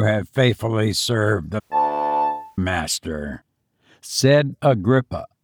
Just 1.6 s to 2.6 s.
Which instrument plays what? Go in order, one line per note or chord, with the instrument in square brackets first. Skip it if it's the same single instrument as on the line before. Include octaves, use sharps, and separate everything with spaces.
[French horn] D2 [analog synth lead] A5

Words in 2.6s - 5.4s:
Master, said Agrippa